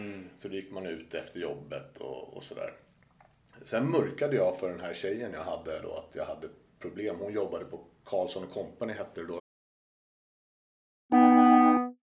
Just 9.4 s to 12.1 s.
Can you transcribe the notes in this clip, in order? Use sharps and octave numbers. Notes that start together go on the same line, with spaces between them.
B3 D#4 G5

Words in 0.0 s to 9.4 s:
Så då gick man ut efter jobbet och, och sådär. Sen mörkade jag för den här tjejen jag hade då att jag hade problem. Hon jobbade på Carlsson Company hette det då.